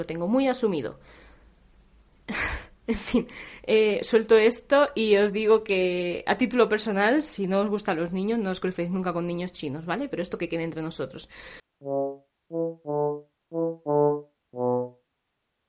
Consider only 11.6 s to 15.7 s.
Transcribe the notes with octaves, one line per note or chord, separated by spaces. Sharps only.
C#3
E3
D3
E3
D3
B2